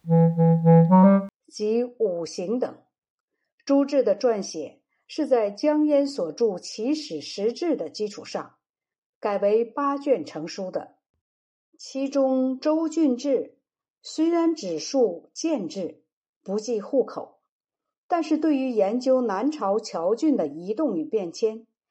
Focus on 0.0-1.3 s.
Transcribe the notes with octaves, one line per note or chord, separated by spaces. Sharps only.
E3
E3
E3
F#3
G3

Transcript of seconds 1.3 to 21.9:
及五行等。朱志的撰写是在江淹所著《齐史实志》的基础上，改为八卷成书的。其中《周郡志》虽然只述建制，不计户口，但是对于研究南朝侨郡的移动与变迁，